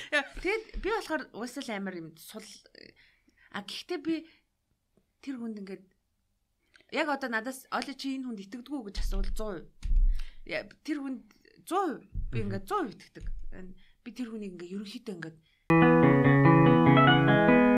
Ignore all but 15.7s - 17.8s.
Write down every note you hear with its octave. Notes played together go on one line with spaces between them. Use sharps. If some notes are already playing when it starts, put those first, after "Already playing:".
Already playing: E3
B3
C#3
C#3
E3
B3
C#3
E5
E3 F#5
G#3
B3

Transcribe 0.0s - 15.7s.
тэгэд би болохоор уусаал амар юм сул а гэхдээ би тэр хүнд ингээд яг одоо надаас олё чи энэ хүнд итгэдэггүй гэж асуувал 100%. Тэр хүнд 100% би ингээд 100% итгэдэг. Би тэр хүнийг ингээд ерөнхийдөө ингээд